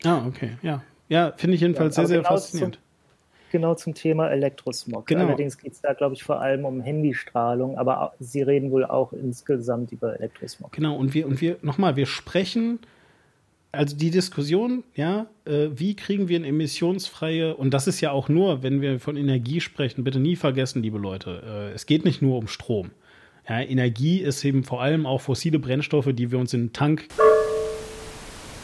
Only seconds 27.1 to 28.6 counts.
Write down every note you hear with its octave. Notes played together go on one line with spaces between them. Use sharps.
A4 B4 D5 D#5 C#6 D6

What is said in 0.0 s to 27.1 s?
Ah, okay, ja. Ja, finde ich jedenfalls ja, sehr, sehr genau faszinierend. Zum, genau zum Thema Elektrosmog. Genau. Allerdings geht es da, glaube ich, vor allem um Handystrahlung, aber Sie reden wohl auch insgesamt über Elektrosmog. Genau, und wir, und wir, nochmal, wir sprechen also die Diskussion, ja, äh, wie kriegen wir eine emissionsfreie, und das ist ja auch nur, wenn wir von Energie sprechen, bitte nie vergessen, liebe Leute, äh, es geht nicht nur um Strom. Ja, Energie ist eben vor allem auch fossile Brennstoffe, die wir uns in den Tank